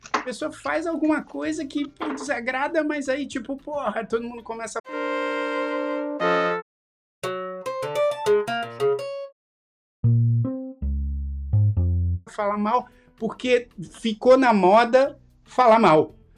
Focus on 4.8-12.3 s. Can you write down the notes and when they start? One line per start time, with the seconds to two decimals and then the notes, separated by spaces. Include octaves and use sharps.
4.91 D4 A#4 C5
6.21 F3 C#4 A4 D#5
7.23 F#3
7.66 C5
7.83 D3
7.95 D5
8.11 A5
8.26 G#3
8.48 A#3
8.63 A#2
8.80 C#3
8.99 C#5
10.04 A#2
10.45 C4
10.82 C#2
11.53 G#2
11.77 F2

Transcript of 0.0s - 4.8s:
A pessoa faz alguma coisa que pô, desagrada, mas aí, tipo, porra, todo mundo começa